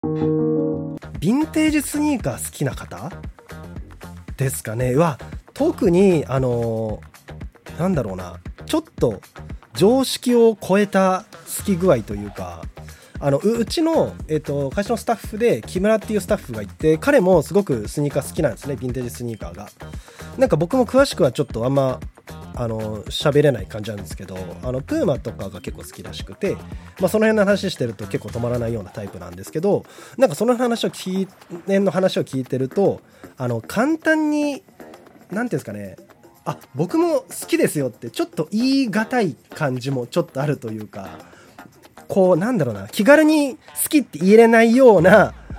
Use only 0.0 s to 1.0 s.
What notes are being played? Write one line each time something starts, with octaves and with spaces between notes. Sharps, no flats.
D#3
D#3
A#3
C#4
D#3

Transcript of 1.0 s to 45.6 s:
ヴィンテージスニーカー好きな方ですかね。は特にあのなんだろうなちょっと常識を超えた好き具合というかあのううちの、えっと会社のスタッフで木村っていうスタッフがいて彼もすごくスニーカー好きなんですねヴィンテージスニーカーが。なんか僕も詳しくはちょっとあんまあの喋れない感じなんですけどあのプーマとかが結構好きらしくて、まあ、その辺の話してると結構止まらないようなタイプなんですけどなんかその話を聞辺の話を聞いてるとあの簡単に何ていうんですかねあ僕も好きですよってちょっと言い難い感じもちょっとあるというかこうなんだろうな気軽に好きって言えれないような